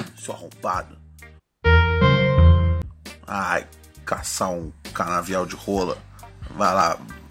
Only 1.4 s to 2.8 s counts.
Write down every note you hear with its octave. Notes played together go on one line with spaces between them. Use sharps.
E2 A#4
C#3 F#3 C5
E2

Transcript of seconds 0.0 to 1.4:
seu arrombado.